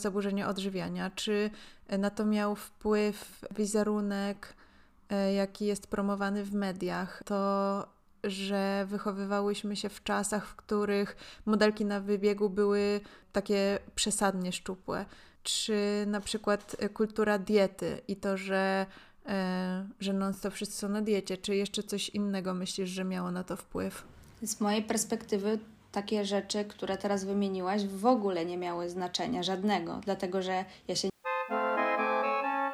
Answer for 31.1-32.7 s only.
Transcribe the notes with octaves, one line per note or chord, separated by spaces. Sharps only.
C5 A5 D#6
A3 C4 F5
C4 E4 D#5 G#5 C6
A3 C4 G#5 D6
C#5 G#5 E6
C#4 A5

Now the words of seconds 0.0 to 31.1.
zaburzenia odżywiania, czy na to miał wpływ wizerunek, jaki jest promowany w mediach, to że wychowywałyśmy się w czasach, w których modelki na wybiegu były takie przesadnie szczupłe, czy na przykład kultura diety i to, że E, że non-stop wszyscy są na diecie, czy jeszcze coś innego myślisz, że miało na to wpływ? Z mojej perspektywy takie rzeczy, które teraz wymieniłaś, w ogóle nie miały znaczenia żadnego, dlatego że ja się